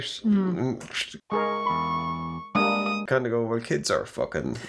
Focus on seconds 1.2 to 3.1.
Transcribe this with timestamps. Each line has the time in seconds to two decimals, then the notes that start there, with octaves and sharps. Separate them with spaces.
1.32 G#3 G#4 A#4 C#6
1.66 E2 B5
2.55 G3 G#3 A#3 D4 D#6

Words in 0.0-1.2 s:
Mm.